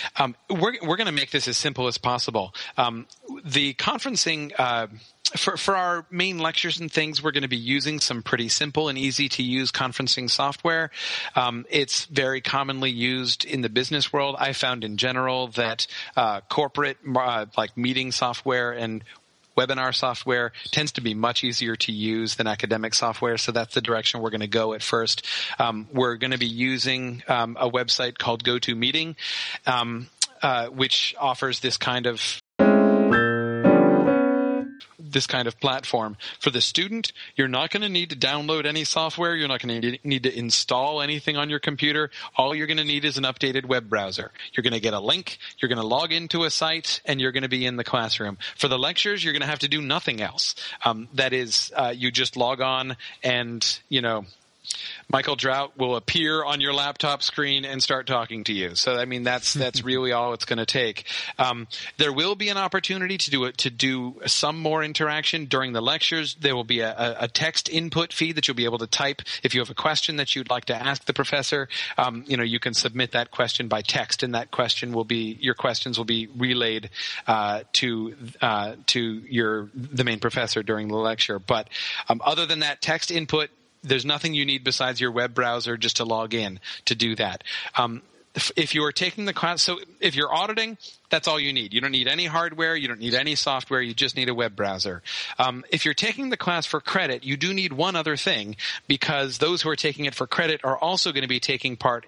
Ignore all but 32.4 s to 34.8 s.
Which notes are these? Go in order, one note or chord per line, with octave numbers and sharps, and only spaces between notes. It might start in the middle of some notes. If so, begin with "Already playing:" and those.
G#3 A3 C4 C#4 E4
A#2 E6 G6 A6
D3 F3 G3 B3 C#4 D4
B3 C#4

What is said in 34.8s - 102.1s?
this kind of platform for the student. You're not going to need to download any software. You're not going to need to install anything on your computer. All you're going to need is an updated web browser. You're going to get a link. You're going to log into a site, and you're going to be in the classroom. For the lectures, you're going to have to do nothing else. Um, that is, uh, you just log on and you know Michael Drout will appear on your laptop screen and start talking to you. So I mean that's that's really all it's going to take. Um, there will be an opportunity to do it to do some more interaction during the lectures. There will be a, a, text input feed that you'll be able to type if you have a question that you'd like to ask the professor. Um, you know you can submit that question by text, and that question will be your questions will be relayed uh, to uh, to your the main professor during the lecture. But um, other than that text input, there's nothing you need besides your web browser just to log in to do that. Um, if you are taking the class, so if you're auditing, that's all you need. You don't need any hardware. You don't need any software. You just need a web browser. Um, if you're taking the class for credit, you do need one other thing because those who are taking it for credit are also going to be taking part